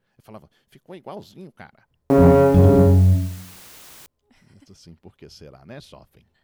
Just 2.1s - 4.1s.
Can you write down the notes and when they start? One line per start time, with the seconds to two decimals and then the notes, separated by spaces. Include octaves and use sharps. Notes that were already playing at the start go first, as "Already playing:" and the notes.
Already playing: C#3
2.18 F2
2.54 F#2 C#3
2.64 G2
2.75 F#2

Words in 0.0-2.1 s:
Eu falava, ficou igualzinho, cara.